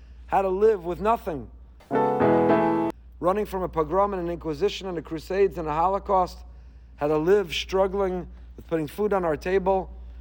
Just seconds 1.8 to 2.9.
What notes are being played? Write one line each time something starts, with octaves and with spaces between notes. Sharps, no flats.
C#3 G#3 B3 F#4 A4
E2 B2 G#3 B3 E4
E3 A3 E4 G#4